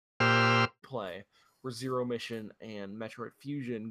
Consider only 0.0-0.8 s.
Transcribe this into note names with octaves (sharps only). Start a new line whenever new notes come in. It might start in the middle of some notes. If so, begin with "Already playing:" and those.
A#2 G4 C5 E6 F6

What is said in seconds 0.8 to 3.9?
play were Zero Mission and Metroid Fusion,